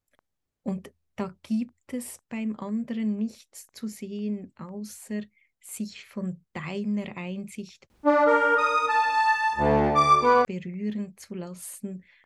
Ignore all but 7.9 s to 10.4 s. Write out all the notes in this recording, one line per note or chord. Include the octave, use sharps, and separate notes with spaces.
D4
A#4
D#6
A5
D2
D6
B3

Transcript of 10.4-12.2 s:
berühren zu lassen